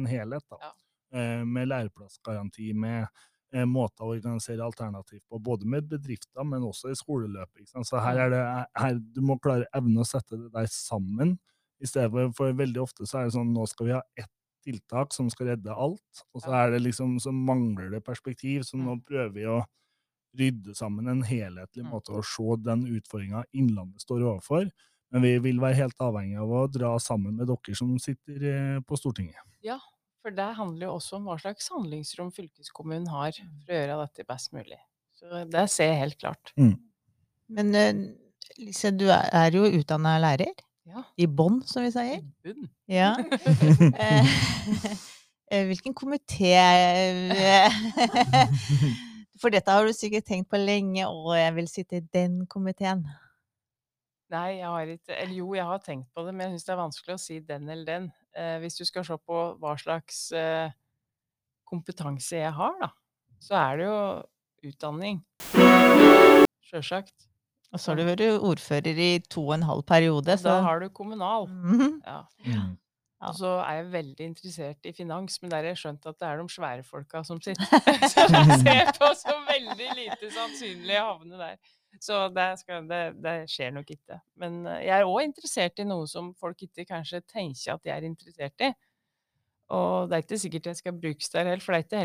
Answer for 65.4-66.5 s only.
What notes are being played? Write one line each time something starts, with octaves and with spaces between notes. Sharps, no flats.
F#3 B3 E4 C#5
D4 E4 F#4 G4 A4 C#5